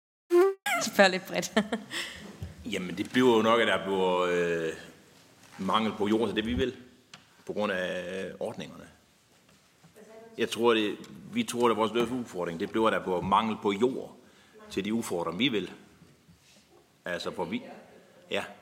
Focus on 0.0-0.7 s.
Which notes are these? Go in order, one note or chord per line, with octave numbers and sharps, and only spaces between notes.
F4
G4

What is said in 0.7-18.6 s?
spørger lidt bredt. Jamen, det bliver jo nok, at der bliver øh, mangel på jord til det, vi vil, på grund af ordningerne. Jeg tror, det, vi tror, at vores største udfordring, det bliver, der på mangel på jord til de udfordringer, vi vil. Altså, for vi, ja,